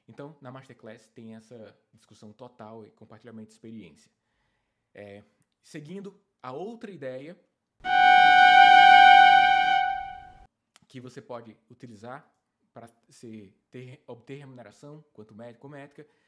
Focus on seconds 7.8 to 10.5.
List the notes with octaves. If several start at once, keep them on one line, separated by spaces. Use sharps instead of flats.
F#5 G5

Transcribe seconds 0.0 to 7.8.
Então, na Masterclass tem essa discussão total e compartilhamento de experiência. É, seguindo, a outra ideia